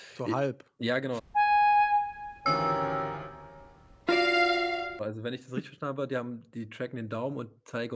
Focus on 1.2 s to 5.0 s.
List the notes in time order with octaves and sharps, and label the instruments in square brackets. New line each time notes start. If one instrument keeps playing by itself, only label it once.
[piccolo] G#5
[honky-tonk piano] G#1 D2 E3 [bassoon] C#4 [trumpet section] G4 A#4 [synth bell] E6
[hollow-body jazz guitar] F4 F#4 D5 [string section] F5